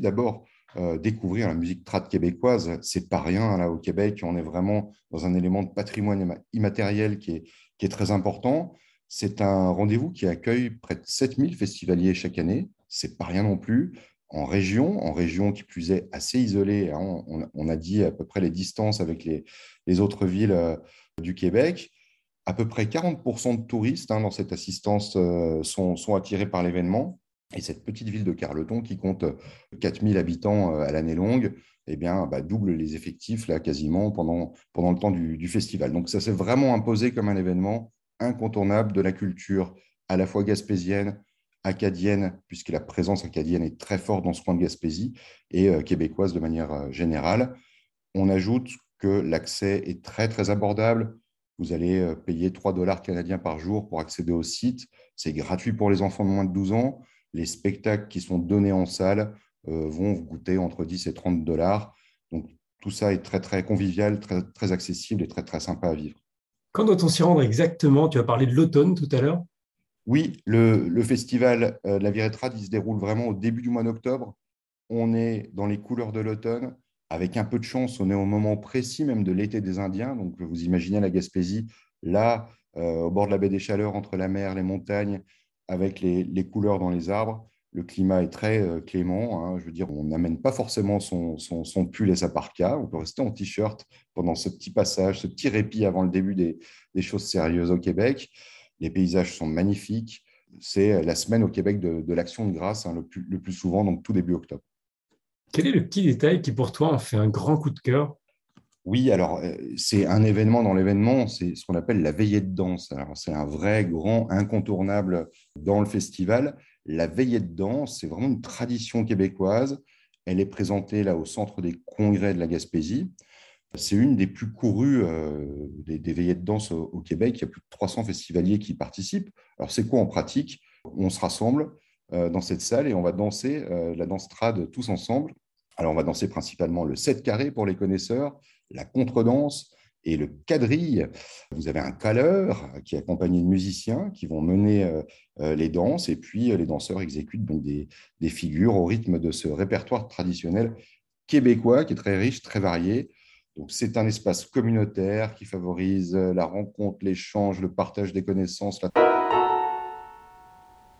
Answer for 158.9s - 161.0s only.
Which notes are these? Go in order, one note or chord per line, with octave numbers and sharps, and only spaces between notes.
E4 F#4 A#4 B4 D#5
F#4 A4 A#5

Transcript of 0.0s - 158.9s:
D'abord, euh, découvrir la musique trad québécoise, c'est pas rien là au Québec. On est vraiment dans un élément de patrimoine imma- immatériel qui est, très important. C'est un rendez-vous qui accueille près de 7000 festivaliers chaque année. C'est pas rien non plus. En région, en région qui plus est assez isolée, hein, on, a dit à peu près les distances avec les, autres villes euh, du Québec. À peu près 40% de touristes hein, dans cette assistance euh, sont attirés par l'événement. Et cette petite ville de Carleton, qui compte 4000 habitants euh, à l'année longue, eh bien, bah, double les effectifs là, quasiment pendant, pendant le temps du, festival. Donc ça s'est vraiment imposé comme un événement incontournable de la culture à la fois gaspésienne, acadienne, puisque la présence acadienne est très forte dans ce coin de Gaspésie, et euh, québécoise de manière euh, générale. On ajoute que l'accès est très, très abordable. Vous allez euh, payer 3 dollars canadiens par jour pour accéder au site. C'est gratuit pour les enfants de moins de 12 ans. Les spectacles qui sont donnés en salle euh, vont vous coûter entre 10 et 30 dollars. Donc, tout ça est très, très convivial, très, très accessible et très, très sympa à vivre. Quand doit-on s'y rendre exactement? Tu as parlé de l'automne tout à l'heure. Oui, le, le festival euh, La Virétrade, il se déroule vraiment au début du mois d'octobre. On est dans les couleurs de l'automne. Avec un peu de chance, on est au moment précis même de l'été des Indiens. Donc, vous imaginez la Gaspésie, là, au bord de la baie des Chaleurs, entre la mer, les montagnes, avec les couleurs dans les arbres le climat est très euh, clément. Hein. je veux dire, on n'amène pas forcément son, pull et sa parka. On peut rester en t-shirt pendant ce petit passage, ce petit répit avant le début des, choses sérieuses au Québec. Les paysages sont magnifiques. C'est la semaine au Québec de, l'Action de grâce, hein, le, plus, le plus souvent, donc tout début octobre. Quel est le petit détail qui, pour toi, en fait un grand coup de cœur oui, alors euh, c'est un événement dans l'événement, c'est ce qu'on appelle la veillée de danse. Alors c'est un vrai grand incontournable dans le festival. La veillée de danse, c'est vraiment une tradition québécoise. Elle est présentée là au centre des congrès de la Gaspésie. C'est une des plus courues euh, des, veillées de danse au, Québec. Il y a plus de 300 festivaliers qui participent. Alors c'est quoi en pratique? On se rassemble euh, dans cette salle et on va danser la danse trad tous ensemble. Alors on va danser principalement le 7 carré pour les connaisseurs, la contredanse et le quadrille. Vous avez un caleur qui est accompagné de musiciens qui vont mener euh, euh, les danses et puis euh, les danseurs exécutent donc des, figures au rythme de ce répertoire traditionnel québécois qui est très riche, très varié. Donc c'est un espace communautaire qui favorise la rencontre, l'échange, le partage des connaissances, la